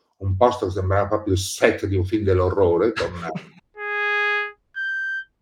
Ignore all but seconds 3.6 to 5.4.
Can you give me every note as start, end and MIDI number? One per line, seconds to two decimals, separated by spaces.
3.77 4.49 68
4.76 5.19 91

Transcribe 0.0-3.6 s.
un posto che sembrava proprio il set di un film dell'orrore con una,